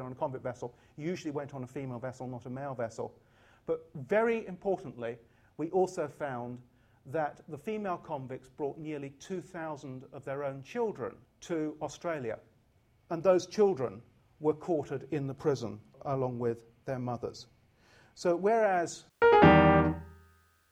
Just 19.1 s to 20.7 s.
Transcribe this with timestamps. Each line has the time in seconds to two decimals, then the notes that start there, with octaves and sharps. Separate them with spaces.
19.22 A#4
19.32 G#4
19.42 E2 D#3 G3 G4